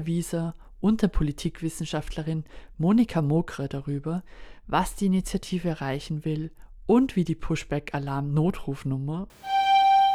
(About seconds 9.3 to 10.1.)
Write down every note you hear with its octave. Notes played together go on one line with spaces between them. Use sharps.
G5